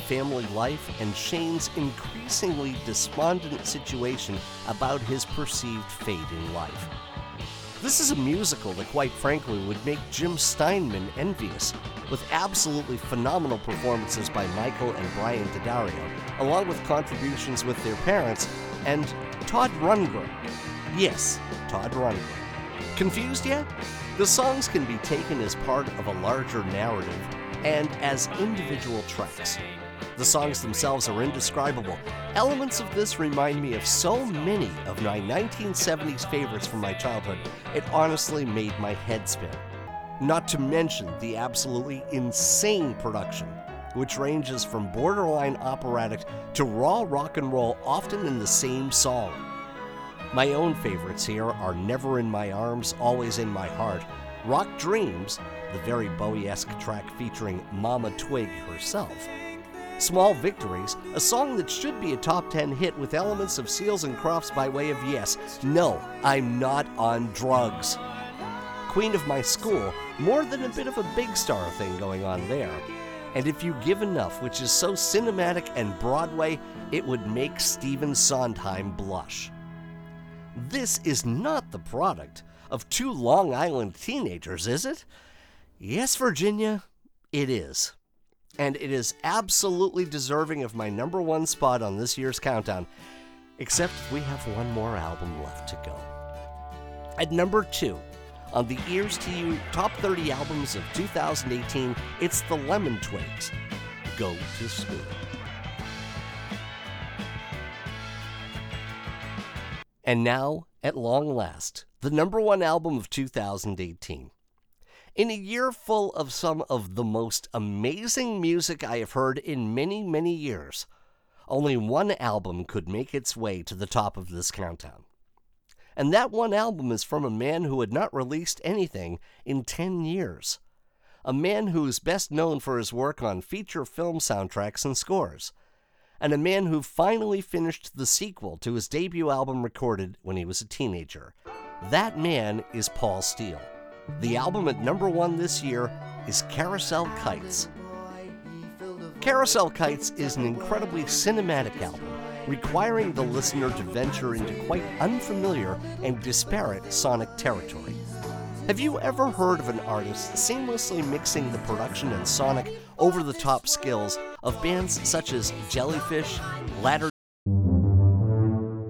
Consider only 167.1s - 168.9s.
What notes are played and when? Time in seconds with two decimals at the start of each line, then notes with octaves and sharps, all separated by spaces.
167.46 G2
167.64 F2
167.83 G2
168.21 A2